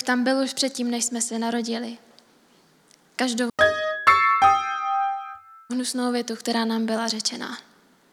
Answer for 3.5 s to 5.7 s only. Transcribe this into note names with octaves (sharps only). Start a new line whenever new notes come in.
D#5 G#6
C#6 E6 A6 C7 C#7
G5 D#6